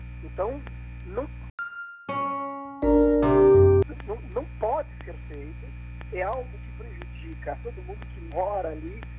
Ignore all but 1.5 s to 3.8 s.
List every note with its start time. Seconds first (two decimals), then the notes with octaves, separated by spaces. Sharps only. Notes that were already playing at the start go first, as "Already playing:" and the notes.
1.59 F6
2.09 C#4
2.82 G#1 D4 A#4 D5
3.22 C3 G4
3.55 F#2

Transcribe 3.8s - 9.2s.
não, não pode ser feito, é algo que prejudica todo mundo que mora ali